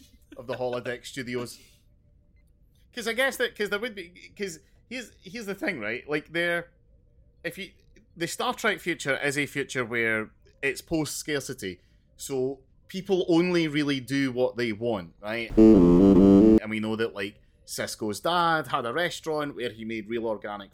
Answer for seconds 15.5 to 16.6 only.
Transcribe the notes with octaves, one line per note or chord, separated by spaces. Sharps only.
A2
G2
F2
G2
F2
G2
A2